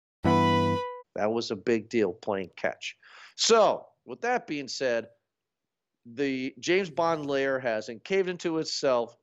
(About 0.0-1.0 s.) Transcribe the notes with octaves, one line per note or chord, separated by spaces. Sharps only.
G2 E3 B3 B4 B5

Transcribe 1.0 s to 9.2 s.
That was a big deal playing catch. So, with that being said, the James Bond layer has caved into itself.